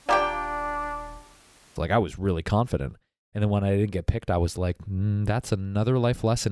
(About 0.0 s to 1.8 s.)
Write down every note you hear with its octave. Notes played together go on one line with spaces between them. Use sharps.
D#1 D4 F4 G4 D5 G5 A#5 D6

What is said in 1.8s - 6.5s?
Like I was really confident. And then when I didn't get picked, I was like, mm, that's another life lesson